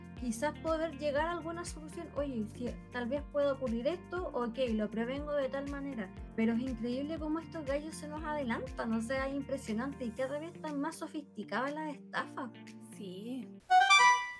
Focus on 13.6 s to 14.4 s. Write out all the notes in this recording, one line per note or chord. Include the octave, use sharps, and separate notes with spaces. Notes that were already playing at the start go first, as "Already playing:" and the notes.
F#5
G5
D6
B5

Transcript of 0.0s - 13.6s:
Quizás poder llegar a alguna solución. Oye, si tal vez pueda ocurrir esto, ok, lo prevengo de tal manera. Pero es increíble cómo estos gallos se nos adelantan, o sea, es impresionante y cada vez están más sofisticadas las estafas. Sí,